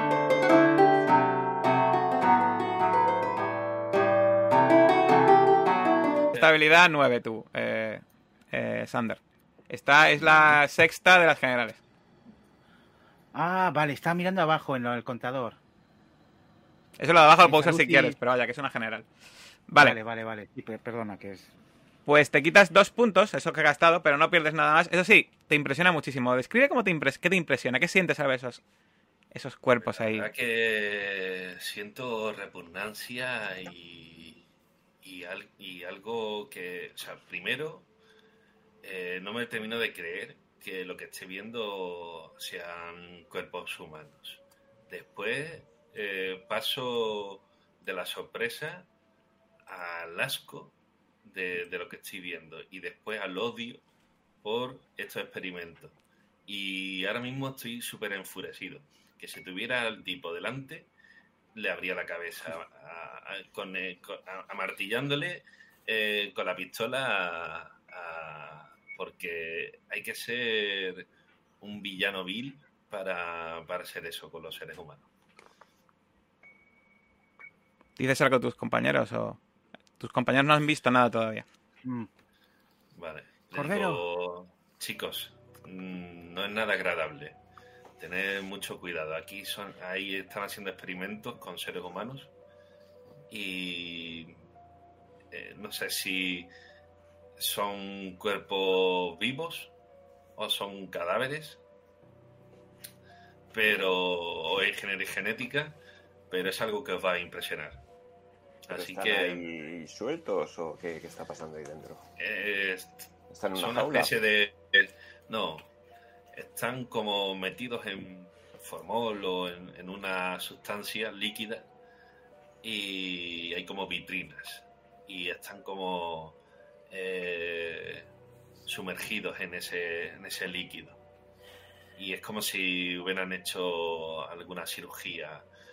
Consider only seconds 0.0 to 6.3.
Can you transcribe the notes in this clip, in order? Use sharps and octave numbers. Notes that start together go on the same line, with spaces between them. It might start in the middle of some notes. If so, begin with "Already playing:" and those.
Already playing: D3 A3
C5
C5
F#4
D3 A3 E4
G4
C3 F#3 A3
C3 F#3 A3 F#4
F#4
C4
A2 F#3 A3 B3
B3
F#4
A2 F#3 A3
B4
C5
B4
A2 G3
A2 G3
C3 E3 A3
E4
F#4
C3 E3 A3 A4
G4
G4
B2 F#3 A3 F#4
E4
D4
D4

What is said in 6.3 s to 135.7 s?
estabilidad 9 tú, eh, eh, Sander. Esta es la sexta de las generales. Ah, vale, estaba mirando abajo en lo del contador. Eso lo de abajo lo puedo usar si quieres, pero vaya, que es una general. Vale, Vale, vale, vale. Sí, perdona, que es. pues te quitas dos puntos, eso que he gastado, pero no pierdes nada más. Eso sí, te impresiona muchísimo. Describe cómo te impres qué te impresiona, qué sientes al ver esos, esos cuerpos La ahí. verdad que siento repugnancia y, y, al- y algo que, o sea, primero, eh, no me termino de creer que lo que esté viendo sean cuerpos humanos. Después eh, paso de la sorpresa al asco de, de lo que estoy viendo y después al odio por estos experimentos. Y ahora mismo estoy súper enfurecido. Que si tuviera al tipo delante, le abría la cabeza a- a- con, eh, con- a- amartillándole eh, con la pistola a- a- porque hay que ser un villano vil para, para hacer eso con los seres humanos. ¿Dices algo a tus compañeros o...? Tus compañeros no han visto nada todavía. Mm, Vale. Le Cordero. digo, chicos, mm, no es nada agradable. Tened mucho cuidado. Aquí son, ahí están haciendo experimentos con seres humanos y eh, no sé si son cuerpos vivos o son cadáveres, pero o es gené- genética, pero es algo que os va a impresionar. ¿Pero Así están que ahí sueltos o qué, qué está pasando ahí dentro? eh, ¿Están en son una una jaula? especie de. No. Están como metidos en formol o en, en una sustancia líquida. Y hay como vitrinas. Y están como. eh, sumergidos en ese, en ese líquido. Y es como si hubieran hecho alguna cirugía